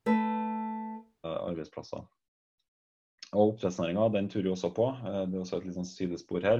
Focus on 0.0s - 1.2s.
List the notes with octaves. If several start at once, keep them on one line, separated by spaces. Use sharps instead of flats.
A3 B4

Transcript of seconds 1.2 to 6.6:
arbeidsplasser. Og Oppdrettsnæringa turer jo også på. Eh, det er også et litt sånn sidespor her.